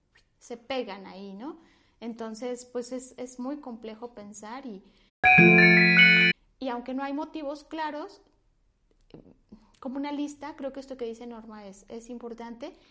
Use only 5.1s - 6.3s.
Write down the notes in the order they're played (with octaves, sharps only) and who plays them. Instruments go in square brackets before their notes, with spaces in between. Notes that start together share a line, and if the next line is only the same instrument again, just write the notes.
[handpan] F#5 [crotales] G#6 D7 D#7
[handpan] F3 A3 F4 [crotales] G#6 D7
[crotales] A6 C#7
B6
F#6 C#7 F#7
F#6 D7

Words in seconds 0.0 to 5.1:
se, pegan ahí, ¿no? Entonces, pues es, es muy complejo pensar y,